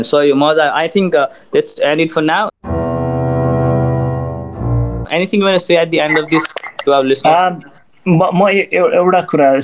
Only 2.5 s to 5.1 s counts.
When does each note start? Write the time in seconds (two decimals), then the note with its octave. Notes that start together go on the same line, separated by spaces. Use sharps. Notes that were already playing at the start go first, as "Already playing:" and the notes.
2.64 E2 A2 C3 G3
4.53 A#1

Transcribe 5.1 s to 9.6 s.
Anything you want to say at the end of this to our listeners? म म एउटा कुरा